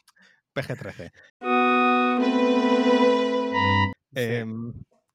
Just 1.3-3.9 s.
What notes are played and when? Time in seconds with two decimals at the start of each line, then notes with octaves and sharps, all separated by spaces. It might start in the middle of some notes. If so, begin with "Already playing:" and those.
1.44 B3 F#4 D#6
2.21 A3 C4 B4
3.53 G2 A#5 B5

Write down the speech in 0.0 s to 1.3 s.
PG-13.